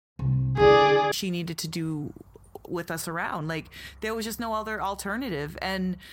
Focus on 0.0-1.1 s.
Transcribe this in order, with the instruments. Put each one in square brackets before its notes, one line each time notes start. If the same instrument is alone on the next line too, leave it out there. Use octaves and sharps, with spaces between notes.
[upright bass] C2
[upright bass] D3 E4 [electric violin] G#4 D5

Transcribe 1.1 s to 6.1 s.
she needed to do with us around. Like there was just no other alternative. And